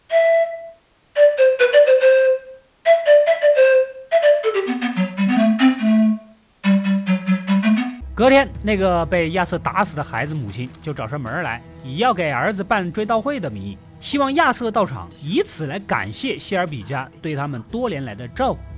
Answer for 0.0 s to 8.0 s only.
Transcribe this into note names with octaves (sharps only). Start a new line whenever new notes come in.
E5
D5
C5
B4
D5
C5
C5
E5
D5
E5
D5
C5
E5
D5
A4
G4
B3
B3
F#3
G3
B3
A3
C4
A3
G3
G3
F#3
F#3
G3
A3
B3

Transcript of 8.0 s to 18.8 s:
隔天，那个被亚瑟打死的孩子母亲就找上门来，以要给儿子办追悼会的名义，希望亚瑟到场，以此来感谢希尔比家对他们多年来的照顾。